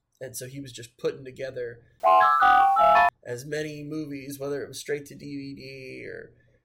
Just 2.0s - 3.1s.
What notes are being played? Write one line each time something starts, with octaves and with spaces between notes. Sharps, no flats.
E5 F#5 G#5 C6
D6 E6 G#6
F#5 G5 D6 D#6 F#6
G5 C#6
E5 F5 G#5 E6
F5 A5 B5 C#6 A6 D#7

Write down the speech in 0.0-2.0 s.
and so he was just putting together